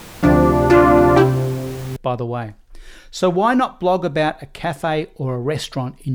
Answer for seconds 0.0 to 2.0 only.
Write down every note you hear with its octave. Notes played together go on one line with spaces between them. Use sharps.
D2 C3 F3 D4
D4 F4
C3 E4 G4